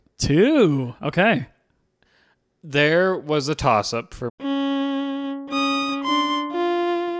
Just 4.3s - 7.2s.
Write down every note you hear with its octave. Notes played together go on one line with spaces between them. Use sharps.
C#4
C#4 D#6
D4 C6
F4